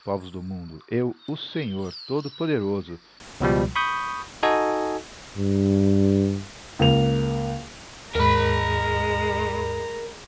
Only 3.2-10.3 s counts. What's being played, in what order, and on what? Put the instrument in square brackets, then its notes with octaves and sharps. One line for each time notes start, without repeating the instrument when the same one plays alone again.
[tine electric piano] C#2 B2 F3 G3
B5 C#6 D#6 G6
D#4 F#4 A4 D#5 G#5
[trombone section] G2
[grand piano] C#2 A#3 F7
[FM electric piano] D#2 G#2 [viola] G#3 [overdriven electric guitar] A#4 B5 [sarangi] A#5